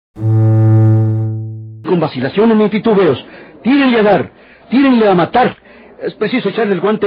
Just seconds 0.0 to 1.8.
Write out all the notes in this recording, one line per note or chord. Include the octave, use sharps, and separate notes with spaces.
A2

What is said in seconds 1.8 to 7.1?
con vacilaciones ni titubeos. Tírenle a dar, tírenle a matar. Es preciso echarle el guante